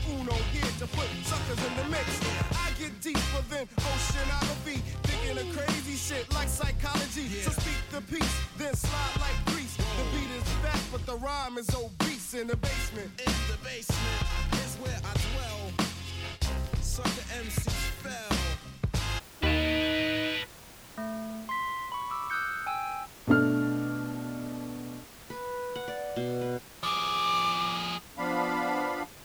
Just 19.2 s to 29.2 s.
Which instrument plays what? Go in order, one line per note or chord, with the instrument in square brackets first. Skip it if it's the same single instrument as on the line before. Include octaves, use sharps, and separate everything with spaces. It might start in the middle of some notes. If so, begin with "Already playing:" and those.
[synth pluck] D#2 [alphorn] D#4 [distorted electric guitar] B4 A5
[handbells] A3
C6 B6
B5 C#6
D6 E6
D#6 E6 F#6 G6 C#7
G5 G#5 E6
[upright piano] B2 A3 D4 F6
[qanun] B4
F#5
D5
B2
B4
[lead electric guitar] F3 G#4 [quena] D6
[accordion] F3 B3 D4 F5 B5